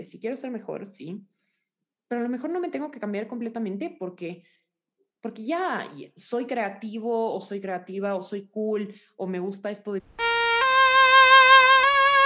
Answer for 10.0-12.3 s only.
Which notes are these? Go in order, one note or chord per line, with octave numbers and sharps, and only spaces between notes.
A#4
C5
C#5